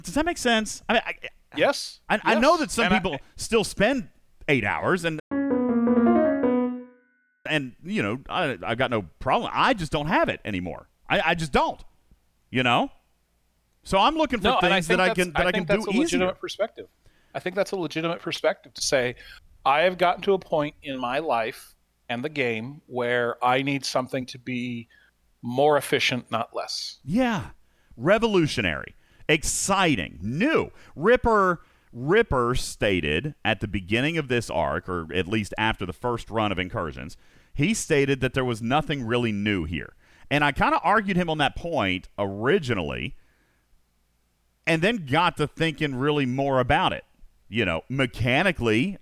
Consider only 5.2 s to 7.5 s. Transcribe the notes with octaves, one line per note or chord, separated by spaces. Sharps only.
C#4
B3
A#3
B3
A#3
F4
D#4
C#4
B3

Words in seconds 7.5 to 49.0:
and you know, I I got no problem. I just don't have it anymore. I, I just don't. You know. So I'm looking for no, I things that I can that I, can think that's do a easier. legitimate perspective. I think that's a legitimate perspective to say I have gotten to a point in my life and the game where I need something to be more efficient, not less. Yeah. Revolutionary. Exciting. New. Ripper Ripper stated at the beginning of this arc, or at least after the first run of incursions, he stated that there was nothing really new here. And I kind of argued him on that point originally, and then got to thinking really more about it. You know, mechanically,